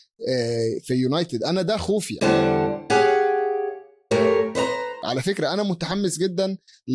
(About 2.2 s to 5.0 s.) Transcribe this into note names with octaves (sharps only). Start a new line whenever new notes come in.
E2 D3 G3 C5 F#5 A5
G4 G#4 C#5 F5 F#5
F#2 A3 G4 A#4 C#5
B4 C5 D#5 A#5